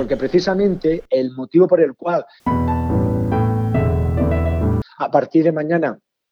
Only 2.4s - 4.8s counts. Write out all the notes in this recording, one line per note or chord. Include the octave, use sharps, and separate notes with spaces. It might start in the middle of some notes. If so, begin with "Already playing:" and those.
E2 B2 B3 B5
A5
A1 G2 E3 G3 B3
A2 E3 B3 G5
E1 E2 D3 E5
E2 D3 B3 E4 D5
E5
E5
A2 G3 D4